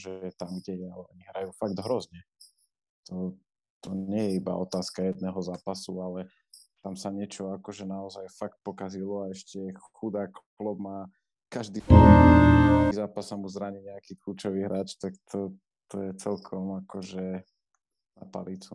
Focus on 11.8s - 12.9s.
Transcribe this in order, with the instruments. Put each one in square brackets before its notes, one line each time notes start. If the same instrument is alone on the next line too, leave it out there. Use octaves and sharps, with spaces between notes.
[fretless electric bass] E2 A#2 G#3 [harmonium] D4 D#4 C5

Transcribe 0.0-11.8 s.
že je tam, kde je, ale oni hrajú fakt hrozne. To, to nie je iba otázka jedného zápasu, ale tam sa niečo akože naozaj fakt pokazilo a ešte chudák klub má každý